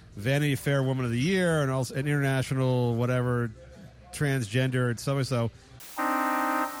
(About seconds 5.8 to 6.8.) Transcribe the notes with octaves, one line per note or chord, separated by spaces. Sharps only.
C4 D4 D#4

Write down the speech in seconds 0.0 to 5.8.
Vanity Fair Woman of the Year, and also an international whatever transgender and so and so.